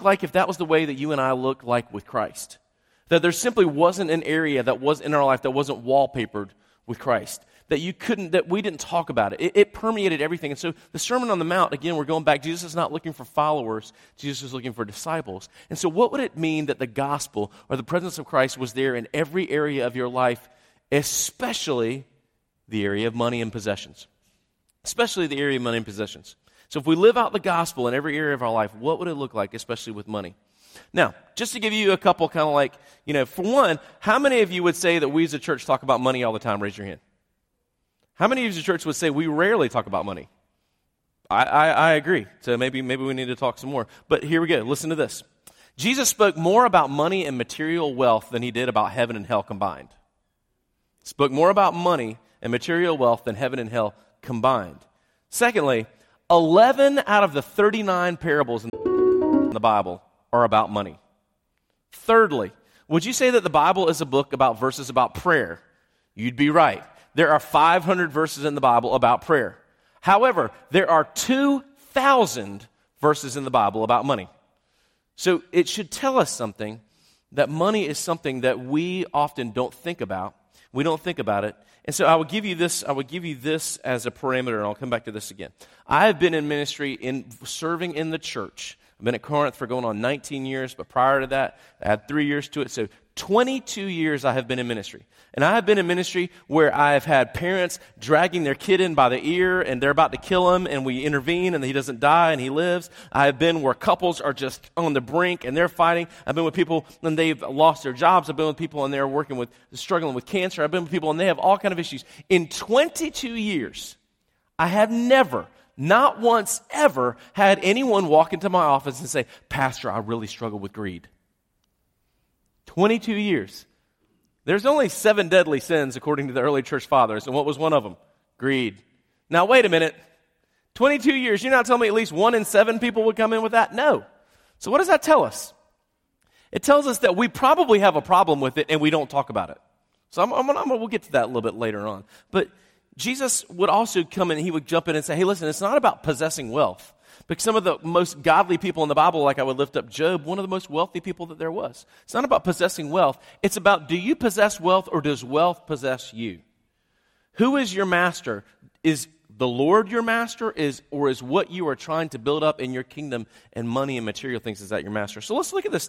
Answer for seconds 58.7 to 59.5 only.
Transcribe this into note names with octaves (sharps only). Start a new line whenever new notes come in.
A4
F#4
F#4
D#4
C#4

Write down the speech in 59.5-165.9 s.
the Bible are about money. Thirdly, would you say that the Bible is a book about verses about prayer? You'd be right. There are 500 verses in the Bible about prayer. However, there are 2,000 verses in the Bible about money. So it should tell us something that money is something that we often don't think about. We don't think about it. And so I would give you this, I would give you this as a parameter, and I'll come back to this again. I have been in ministry in serving in the church. I've been at Corinth for going on 19 years, but prior to that, I had three years to it. So 22 years I have been in ministry. And I have been in ministry where I have had parents dragging their kid in by the ear and they're about to kill him and we intervene and he doesn't die and he lives. I have been where couples are just on the brink and they're fighting. I've been with people and they've lost their jobs. I've been with people and they're working with, struggling with cancer. I've been with people and they have all kind of issues. In 22 years, I have never, not once ever, had anyone walk into my office and say, Pastor, I really struggle with greed. 22 years. There's only seven deadly sins according to the early church fathers, and what was one of them? Greed. Now, wait a minute. 22 years, you're not telling me at least one in seven people would come in with that? No. So, what does that tell us? It tells us that we probably have a problem with it and we don't talk about it. So, I'm, I'm, I'm, we'll get to that a little bit later on. But Jesus would also come in, he would jump in and say, hey, listen, it's not about possessing wealth. Because some of the most godly people in the Bible, like I would lift up Job, one of the most wealthy people that there was. It's not about possessing wealth. It's about do you possess wealth or does wealth possess you? Who is your master? Is the Lord your master is or is what you are trying to build up in your kingdom and money and material things is that your master? So let's look at this